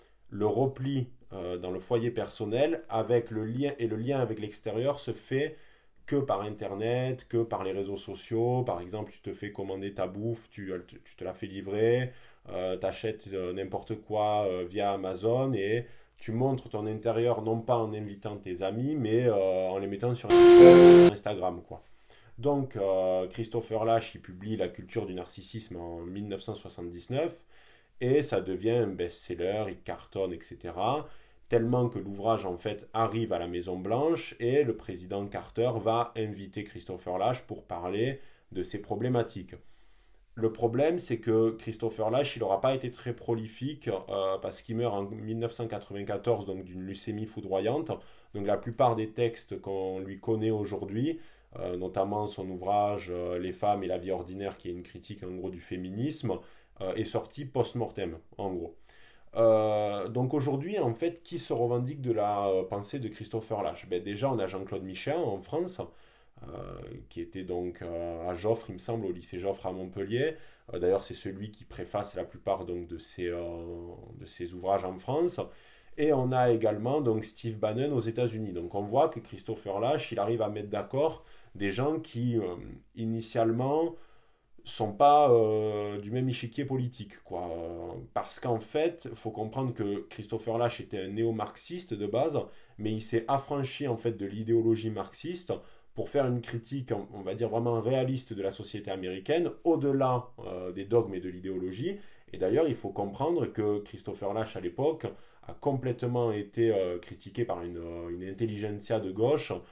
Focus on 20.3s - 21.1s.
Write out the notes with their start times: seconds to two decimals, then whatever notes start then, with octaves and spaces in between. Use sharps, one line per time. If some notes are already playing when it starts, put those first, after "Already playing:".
Already playing: F4
20.58 F2 C3 F3